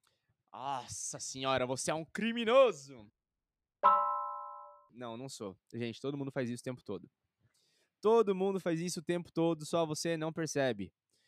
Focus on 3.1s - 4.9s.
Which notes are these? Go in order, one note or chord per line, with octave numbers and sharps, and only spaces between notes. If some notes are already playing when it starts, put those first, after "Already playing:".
D5 G#5 B5 C6 E6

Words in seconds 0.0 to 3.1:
Nossa senhora, você é um criminoso!